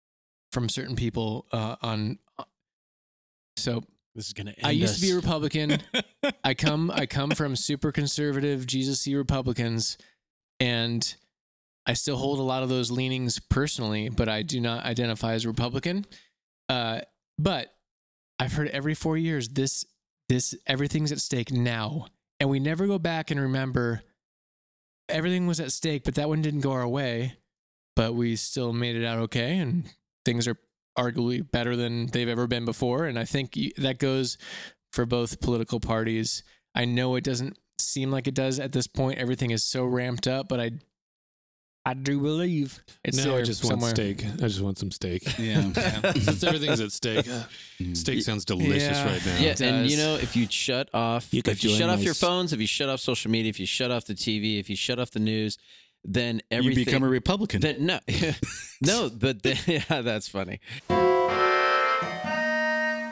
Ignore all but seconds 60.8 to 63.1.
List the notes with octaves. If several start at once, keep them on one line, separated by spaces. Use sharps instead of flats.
E4 F#4 C5 F5
A3 A#3 C4 F#4 D5
D5 D#5 F#5
A#3 D#4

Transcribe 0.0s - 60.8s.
from certain people uh, on so This is gonna. End I used to be a. Republican. I come I come from super conservative Jesus Republicans and I still hold a lot of those leanings personally, but I do not identify as Republican. Uh, but I've heard every four years this this everything's at stake now, and we never go back and remember everything was at stake, but that one didn't go our way, but we still made it out okay, and things are arguably better than they've ever been before. And I think that goes for both political parties. I know it doesn't seem like it does at this point. Everything is so ramped up, but I I do believe it's now I just somewhere. want steak. I just want some steak. Yeah. Since everything's at stake, steak sounds delicious Yeah. right now. Yeah, and you know, if you shut off, You if you join shut off your phones, if you shut off social media, if you shut off the TV, if you shut off the news, then You everything become a Republican. Then no, no, but then, yeah, that's funny.